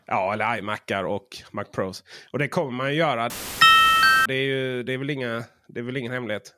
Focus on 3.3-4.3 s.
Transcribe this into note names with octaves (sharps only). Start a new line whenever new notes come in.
E6 A#6 E7 G7
G6